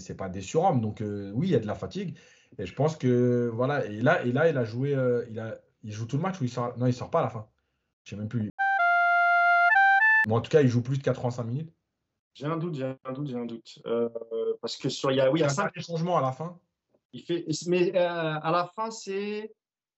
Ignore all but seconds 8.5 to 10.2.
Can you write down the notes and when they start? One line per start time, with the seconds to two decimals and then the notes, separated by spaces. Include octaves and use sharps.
8.59 G5
8.79 F5
9.70 A5
9.75 G5
10.00 A5